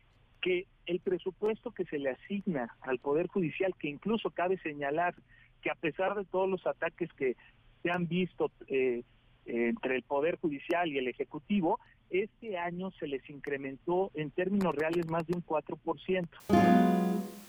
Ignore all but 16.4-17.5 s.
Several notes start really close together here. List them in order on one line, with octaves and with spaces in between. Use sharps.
G#3 F4 F#3 D4 B3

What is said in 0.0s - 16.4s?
que el presupuesto que se le asigna al Poder Judicial, que incluso cabe señalar que a pesar de todos los ataques que se han visto eh, entre el Poder Judicial y el Ejecutivo, este año se les incrementó en términos reales más de un 4%.